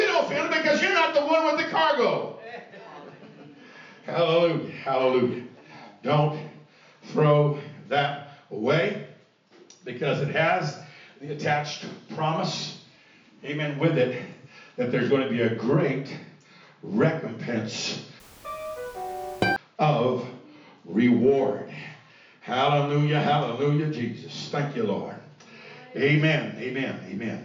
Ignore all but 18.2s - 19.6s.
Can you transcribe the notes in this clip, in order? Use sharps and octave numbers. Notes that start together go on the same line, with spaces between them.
D#5 D6
B4
G3 F#4
D2 G5